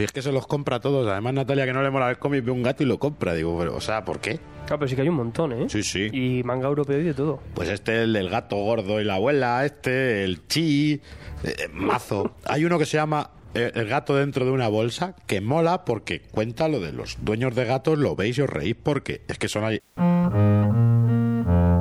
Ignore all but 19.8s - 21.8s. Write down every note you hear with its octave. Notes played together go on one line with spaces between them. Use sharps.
F3
G#2
A#2
A#3
F2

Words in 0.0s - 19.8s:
Y es que se los compra todos. Además, Natalia, que no le mola el cómic, ve un gato y lo compra. Digo, pero, o sea, ¿por qué? Ah, pero sí que hay un montón, ¿eh? Sí, sí. Y manga europeo y de todo. Pues este, el del gato gordo y la abuela, este, el chi, eh, mazo. Hay uno que se llama El gato dentro de una bolsa, que mola porque cuenta lo de los dueños de gatos, lo veis y os reís porque es que son